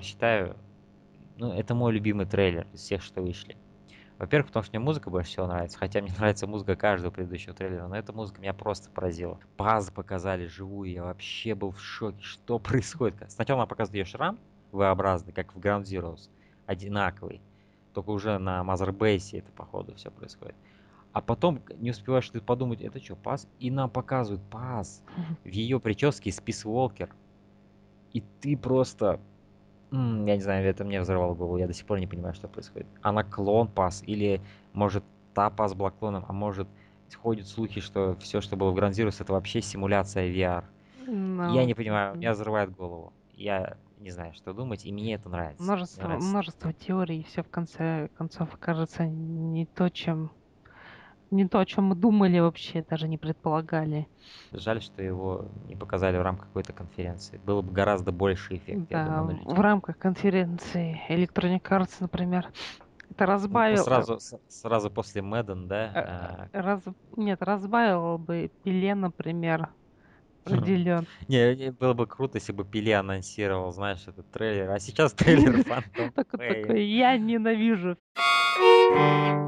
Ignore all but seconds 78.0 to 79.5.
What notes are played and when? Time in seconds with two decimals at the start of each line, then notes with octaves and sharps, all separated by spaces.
78.18 F5 C#6 D#6
78.57 F#4 A#4
78.93 D3 G3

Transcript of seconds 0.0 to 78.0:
считаю, ну, это мой любимый трейлер из всех, что вышли. Во-первых, потому что мне музыка больше всего нравится, хотя мне нравится музыка каждого предыдущего трейлера, но эта музыка меня просто поразила. Паз показали живую, я вообще был в шоке, что происходит. Сначала нам показывают ее шрам V-образный, как в Ground Zeroes, одинаковый, только уже на Мазербейсе это походу все происходит. А потом не успеваешь ты подумать, это что, паз? И нам показывают паз в ее прическе из Пис Уолкер. И ты просто... м, Я не знаю, это мне взорвало голову, я до сих пор не понимаю, что происходит. Она клон пас, или может та пас была клоном, а может ходят слухи, что все, что было в Grand Zeroes, это вообще симуляция VR. Я Ну, не понимаю, меня взрывает голову. Я не знаю, что думать, и мне это нравится. Мне Множество, нравится. множество теорий, и все в конце концов окажется не то, чем не то, о чем мы думали вообще, даже не предполагали. Жаль, что его не показали в рамках какой-то конференции. Было бы гораздо больше эффект, я Да, думаю, на в рамках конференции Electronic Arts, например, это Ну, разбавил... сразу, сразу после Мэдден, да? э, раз- нет, разбавил бы Пеле, например. Определен. Не, было бы круто, если бы Пиле анонсировал, знаешь, этот трейлер. А сейчас трейлер Pain. такой, я ненавижу